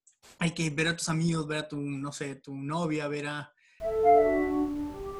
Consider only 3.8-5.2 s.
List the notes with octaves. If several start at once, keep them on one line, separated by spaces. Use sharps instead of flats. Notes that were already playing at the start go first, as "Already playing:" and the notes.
A4 E5
D4 F5
E5
F#4
D4
D4
G4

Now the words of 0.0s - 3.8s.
hay que ver a tus amigos, ver a tu, no sé, tu novia, ver a...